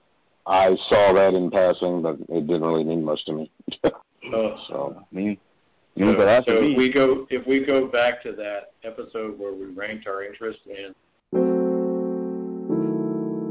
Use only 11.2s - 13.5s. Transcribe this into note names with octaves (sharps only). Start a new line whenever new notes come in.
F#3 A3 C4 F#4 C5
D#3 F#3 A3 E4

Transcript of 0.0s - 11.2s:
I saw that in passing, but it didn't really mean much to me. Oh, so I mean, So, means a lot so if we go if we go back to that episode where we ranked our interest in